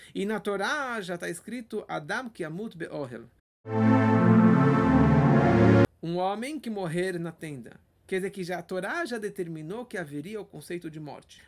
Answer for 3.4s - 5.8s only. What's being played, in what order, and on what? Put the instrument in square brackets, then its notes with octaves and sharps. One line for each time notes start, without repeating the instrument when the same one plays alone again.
[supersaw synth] A2 A3 C4 A4
A#2 F3 A3
C#3 A3 C4 A4
D#2 C#3 A3 C4
A2 F#3 A#3 C#4 F4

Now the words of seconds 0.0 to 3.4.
E na Torá já está escrito Adam Kiamut Be'ohel